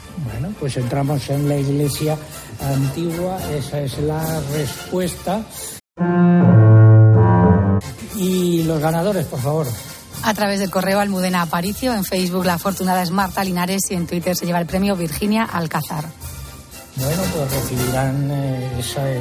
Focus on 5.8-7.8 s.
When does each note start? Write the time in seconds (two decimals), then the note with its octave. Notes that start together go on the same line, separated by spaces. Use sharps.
6.00 F3
6.43 A2
7.14 F2
7.43 G2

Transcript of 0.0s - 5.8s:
Bueno, pues entramos en la iglesia antigua, esa es la respuesta.